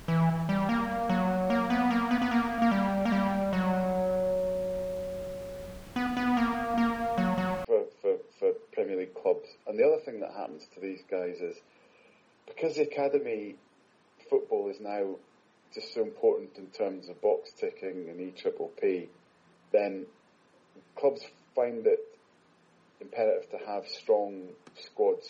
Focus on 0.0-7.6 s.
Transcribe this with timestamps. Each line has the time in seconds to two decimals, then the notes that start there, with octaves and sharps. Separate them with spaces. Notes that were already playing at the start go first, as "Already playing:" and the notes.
0.08 E3
0.49 G3
0.69 A#3
1.09 F#3
1.50 A#3
1.70 B3
1.91 A#3
2.11 B3
2.22 B3
2.31 A#3
2.62 A#3
2.71 G3
3.05 A#3
3.12 G3
3.53 F#3
5.96 B3
6.17 B3
6.37 A#3
6.78 A#3
7.18 F#3
7.38 F#3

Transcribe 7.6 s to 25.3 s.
for, for, for Premier League clubs. And the other thing that happens to these guys is because the academy football is now just so important in terms of box ticking and E triple P, then clubs find it imperative to have strong squads